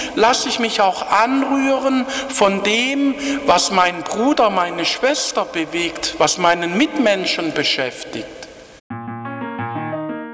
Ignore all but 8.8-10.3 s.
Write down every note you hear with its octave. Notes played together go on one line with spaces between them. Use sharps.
A#2
A#2
C#4
A#3
A#2
D#3
D#4
A#3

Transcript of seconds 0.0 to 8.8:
lasse ich mich auch anrühren von dem, was meinen Bruder, meine Schwester bewegt, was meinen Mitmenschen beschäftigt.